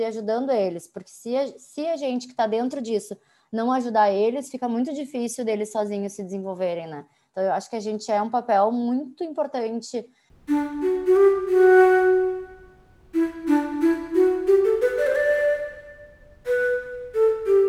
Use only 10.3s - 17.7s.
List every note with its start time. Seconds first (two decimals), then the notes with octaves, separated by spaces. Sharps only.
10.49 D4
10.82 F#4
11.07 F#4
11.16 G4
11.49 F#4
13.14 E4
13.48 D4
13.82 E4
14.15 F#4
14.47 G4
14.65 A4
14.82 B4
14.98 D5
15.07 C5
15.15 D5
16.47 B4
17.14 A4
17.46 G4